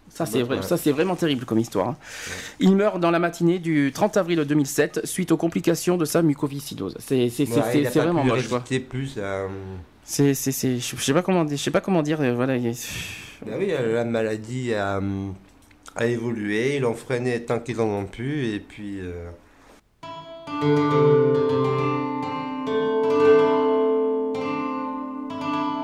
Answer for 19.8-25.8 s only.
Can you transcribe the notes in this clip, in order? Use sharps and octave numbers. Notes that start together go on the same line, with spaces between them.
E4
D4
D3
D3
C3
C3
C3
C4
D4
C4
A3
E4
D4
A3 C4
E4
C4
D4
E4
D4
E4